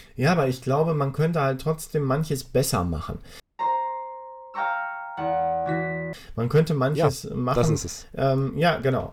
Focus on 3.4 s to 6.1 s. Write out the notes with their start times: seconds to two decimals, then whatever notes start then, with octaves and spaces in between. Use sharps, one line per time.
3.59 C5 A#5
4.54 F5 G5 A#5 C#6 E6
5.17 E2 F#5
5.66 E3 F#4 B6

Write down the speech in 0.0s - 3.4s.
ja, aber ich glaube, man könnte halt trotzdem manches besser machen.